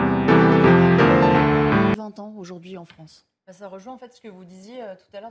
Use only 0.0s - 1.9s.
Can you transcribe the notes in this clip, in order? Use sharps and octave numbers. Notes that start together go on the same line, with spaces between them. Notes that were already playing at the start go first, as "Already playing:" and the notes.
Already playing: E2 C3 G3
E2 C3 E3 G3 A4
G4
A4
F2 C3 F3 G4
E2 D3 F3 A3 A#4
C5
A5
D2 D3 A3
A2 G3